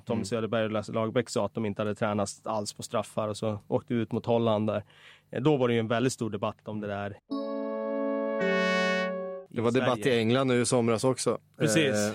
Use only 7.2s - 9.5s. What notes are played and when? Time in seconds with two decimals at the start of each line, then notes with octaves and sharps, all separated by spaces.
7.31 A3 C#4 C#5
8.41 F#3 F#4 G4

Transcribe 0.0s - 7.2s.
Tommy mm. Söderberg och Lasse Lagerbäck sa att de inte hade tränat alls på straffar och så åkte vi ut mot Holland där. Eh, då var det ju en väldigt stor debatt om det där.